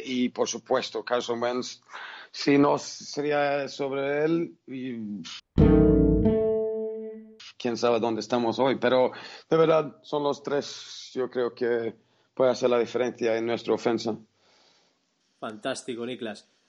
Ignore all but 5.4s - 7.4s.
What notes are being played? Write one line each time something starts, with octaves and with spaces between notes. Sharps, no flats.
A1 F#2 D#3 A3
A3